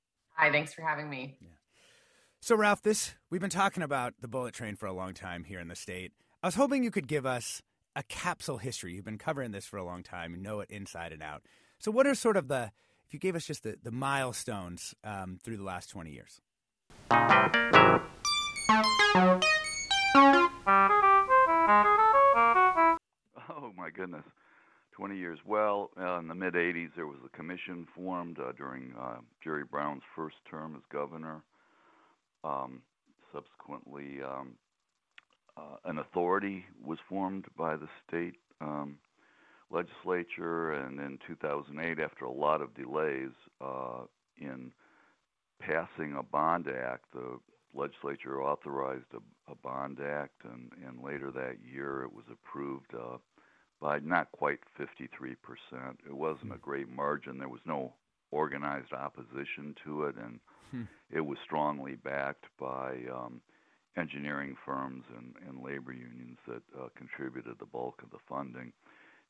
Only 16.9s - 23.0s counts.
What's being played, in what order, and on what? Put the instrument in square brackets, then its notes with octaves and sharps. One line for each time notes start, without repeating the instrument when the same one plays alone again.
[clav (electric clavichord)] A#2 C#3 D#4
A2 C3 G3 C4 B4 G5
A#3 D5
G#1 C3 E3 F#3 A#4 E5
[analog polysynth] D6
C#7
A3
C6
G#4
F#3
D#5
C#7
G5
C#4
F4
[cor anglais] G3
G#4
G4
C5
E4
G#3
G#4
A4
C#5
A#3
F#4
E4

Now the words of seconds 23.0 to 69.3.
Oh, my goodness. 20 years. Well, uh, in the mid 80s, there was a commission formed uh, during uh, Jerry Brown's first term as governor. Um, subsequently, um, uh, an authority was formed by the state um, legislature, and in 2008, after a lot of delays uh, in passing a bond act, the legislature authorized a, a bond act, and, and later that year it was approved uh, by not quite 53%. It wasn't a great margin. There was no organized opposition to it, and hmm. it was strongly backed by um, engineering firms and, and labor unions that uh, contributed the bulk of the funding.